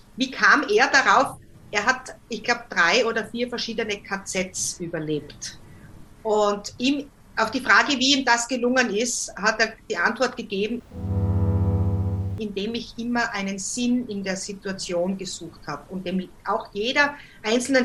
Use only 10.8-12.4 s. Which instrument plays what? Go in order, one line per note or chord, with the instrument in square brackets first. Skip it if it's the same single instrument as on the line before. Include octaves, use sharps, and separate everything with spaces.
[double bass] E2 G2